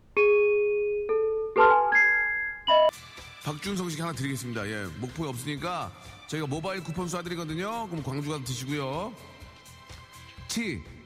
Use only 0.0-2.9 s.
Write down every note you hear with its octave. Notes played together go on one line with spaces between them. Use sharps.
G#4 D#7
A4
G4 A4 B4 A5 C6 F6
G#5
G#6 C7
D#5 E5 B5 F#7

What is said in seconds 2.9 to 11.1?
박준성식 하나 드리겠습니다. 예, 목포에 없으니까 저희가 모바일 쿠폰 쏴드리거든요. 그럼 광주 가서 드시고요. 치,